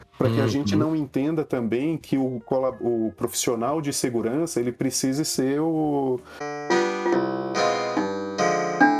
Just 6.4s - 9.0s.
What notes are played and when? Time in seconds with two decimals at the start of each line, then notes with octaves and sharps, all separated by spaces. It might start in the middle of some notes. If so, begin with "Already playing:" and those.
Already playing: D3
6.70 G3 B3 D4 F4
7.06 F4
7.12 C2 E4
7.55 B2 G#3 C4 F4
7.97 G2 D#4
8.39 D3 F3 G#3
8.81 A2 D4